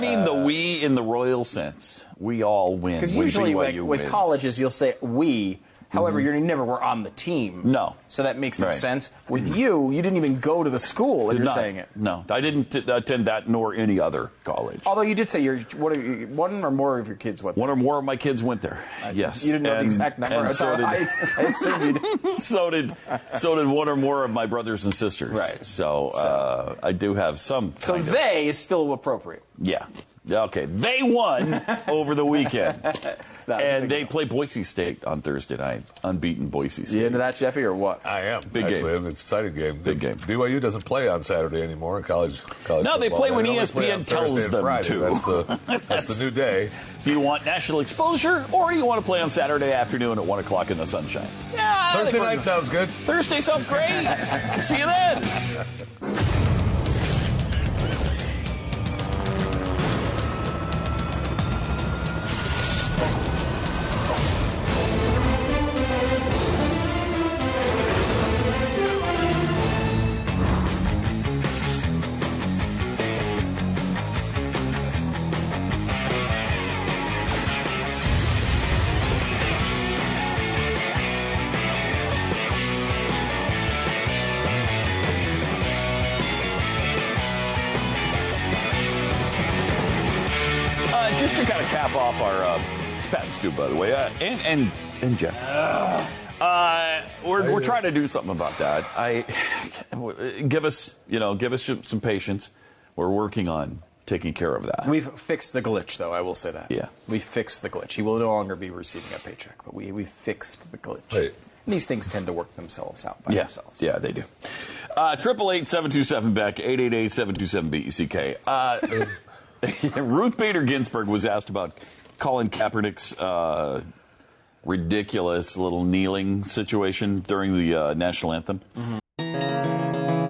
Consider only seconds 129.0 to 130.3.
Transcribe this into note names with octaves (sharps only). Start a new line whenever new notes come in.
E3 A#5
C#3
A#5
A#3
E3
C#3
C#3
E3